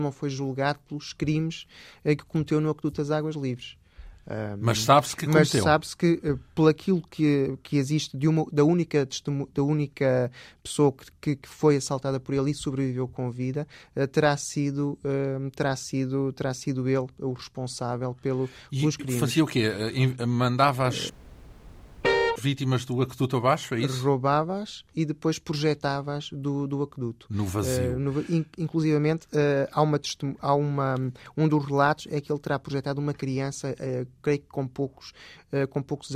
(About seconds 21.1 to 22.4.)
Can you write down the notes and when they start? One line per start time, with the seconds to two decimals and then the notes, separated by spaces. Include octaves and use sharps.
22.05 G4 A#4 B4 D5